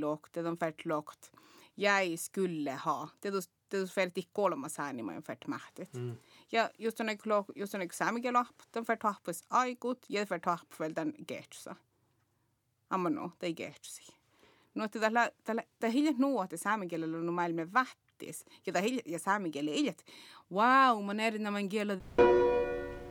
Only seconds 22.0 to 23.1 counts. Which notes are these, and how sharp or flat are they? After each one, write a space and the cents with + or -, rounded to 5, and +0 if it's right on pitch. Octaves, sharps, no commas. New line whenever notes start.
C#4 +40 F#4 -40 B4 -30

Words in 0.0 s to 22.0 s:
lokt, det on färt lokt. Jag skulle ha. Det är det är färt i kolmas här ni man färt mähtet. Mm. Ja just on klok, just on saamikielahp, den färt hahpus aikut, ja färt hahp väl den getsa. Amma no, det är getsi. No, että tällä, tällä, tällä hiljan nuote saamikielellä on maailman vähtis. Ja hiljan, ja saamikieli ei, että wow, mä näin nämä kielä